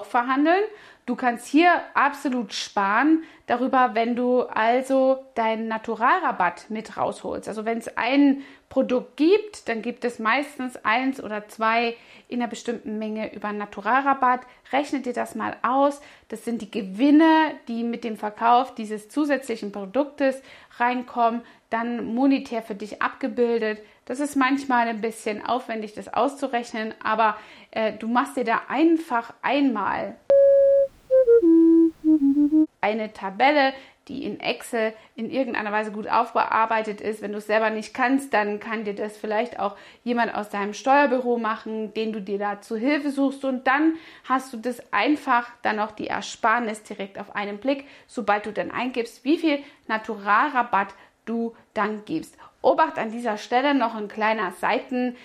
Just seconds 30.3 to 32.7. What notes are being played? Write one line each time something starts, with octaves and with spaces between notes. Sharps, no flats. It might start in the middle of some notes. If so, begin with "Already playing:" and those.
Already playing: C#5
C5
A#4
F4
E4
D#4
C#4
D4
D#4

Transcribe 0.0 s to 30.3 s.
verhandeln. Du kannst hier absolut sparen darüber, wenn du also deinen Naturalrabatt mit rausholst. Also wenn es ein Produkt gibt, dann gibt es meistens eins oder zwei in einer bestimmten Menge über Naturalrabatt. Rechne dir das mal aus. Das sind die Gewinne, die mit dem Verkauf dieses zusätzlichen Produktes reinkommen, dann monetär für dich abgebildet. Das ist manchmal ein bisschen aufwendig, das auszurechnen, aber äh, du machst dir da einfach einmal